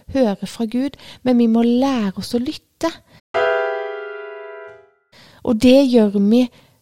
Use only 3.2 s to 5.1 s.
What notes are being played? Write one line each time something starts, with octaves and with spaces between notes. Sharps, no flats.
G4 G#4 B4 E5 F5 G5